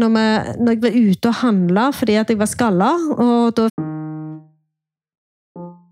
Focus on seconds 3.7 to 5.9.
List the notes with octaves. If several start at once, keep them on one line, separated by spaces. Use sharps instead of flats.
D#3
F3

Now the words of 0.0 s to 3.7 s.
når, når, jeg var ute og handla fordi at jeg var skalla. Og da